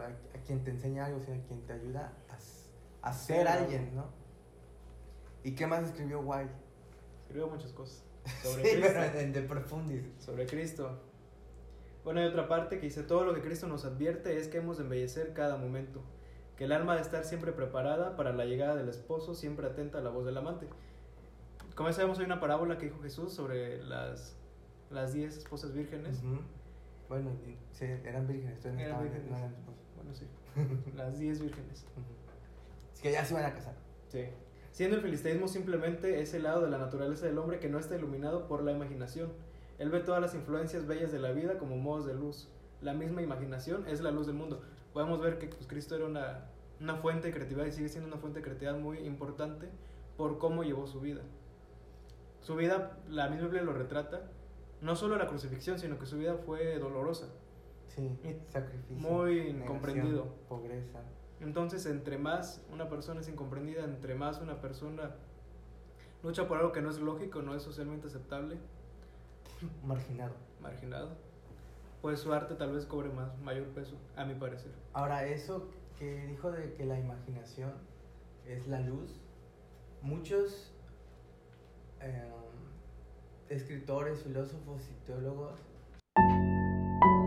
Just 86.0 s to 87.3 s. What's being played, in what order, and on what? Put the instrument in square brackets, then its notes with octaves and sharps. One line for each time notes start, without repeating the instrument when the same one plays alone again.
[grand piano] F#1 F#2 F#3 A5
F#3 B5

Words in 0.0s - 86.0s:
a, a quien te enseña algo, sino quien te ayuda a, a ser algo. alguien, ¿no? ¿Y qué más escribió Wilde? Escribió muchas cosas sobre sí, Cristo. pero en De Profundis. sobre Cristo. Bueno, hay otra parte que dice, todo lo que Cristo nos advierte es que hemos de embellecer cada momento, que el alma ha de estar siempre preparada para la llegada del esposo, siempre atenta a la voz del amante. Como ya sabemos, hay una parábola que dijo Jesús sobre las, las diez esposas vírgenes. Ujú. Bueno, y- sí, eran vírgenes, Eran estaban- vírgenes. no eran. Bueno, sí, las diez vírgenes. Ujú. Es que ya se iban a casar. Sí. Siendo el filisteísmo simplemente ese lado de la naturaleza del hombre que no está iluminado por la imaginación. Él ve todas las influencias bellas de la vida como modos de luz. La misma imaginación es la luz del mundo. Podemos ver que pues, Cristo era una, una fuente de creatividad y sigue siendo una fuente de creatividad muy importante por cómo llevó su vida. Su vida, la misma Biblia lo retrata, no solo la crucifixión, sino que su vida fue dolorosa. Sí, sacrificio. muy incomprendido. Pobreza. Entonces, entre más una persona es incomprendida, entre más una persona lucha por algo que no es lógico, no es socialmente aceptable, Marginado. marginado, pues su arte tal vez cobre más, mayor peso, a mi parecer. Ahora, eso que dijo de que la imaginación es la luz, muchos eh, escritores, filósofos y teólogos